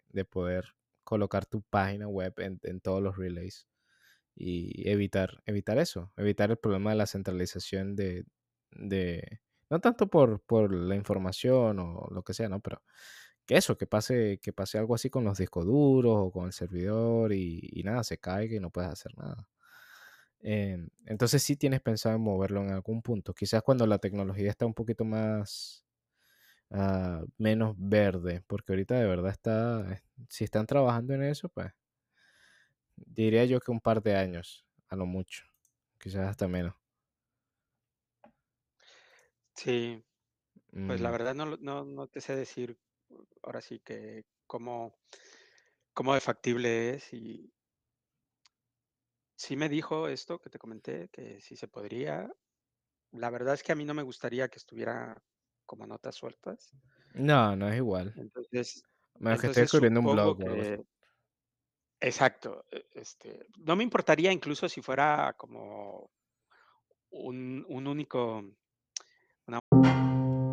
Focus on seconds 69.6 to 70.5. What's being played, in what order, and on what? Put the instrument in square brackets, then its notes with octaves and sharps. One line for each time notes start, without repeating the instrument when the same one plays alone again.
[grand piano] C3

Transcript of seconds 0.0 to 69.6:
de poder colocar tu página web en, todos los relays y evitar, evitar eso, evitar el problema de la centralización de, de no tanto por, por la información o lo que sea, ¿no? Pero que eso, que pase, que pase algo así con los discos duros o con el servidor y, nada, se caiga y no puedes hacer nada. Em, entonces sí tienes pensado en moverlo en algún punto. Quizás cuando la tecnología está un poquito más ah, menos verde, porque ahorita de verdad está, si están trabajando en eso, pues diría yo que un par de años, a lo mucho, quizás hasta menos. Sí, pues la mm. verdad no, no, no te sé decir ahora sí que cómo, cómo de factible es y sí me dijo esto que te comenté, que sí se podría. La verdad es que a mí no me gustaría que estuviera como notas sueltas. No, no es igual. Entonces, Menos que esté escribiendo un blog. exacto. E, este, no me importaría incluso si fuera como un, un único, una